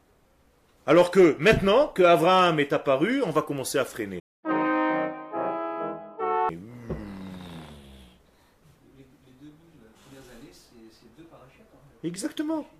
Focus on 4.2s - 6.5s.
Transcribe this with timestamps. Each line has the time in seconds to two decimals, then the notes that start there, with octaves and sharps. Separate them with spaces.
4.46 G#2 D#3 F#3 C4 D#4
4.89 F#2 D#3 F#3
5.33 C2 C3 D#3 F#3 E4 G#4
5.76 E2 D#3 G#3
6.19 G#2 F#4 A4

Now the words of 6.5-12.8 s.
Les, les deux mille premières années, c'est c'est deux parachutes. Exactement.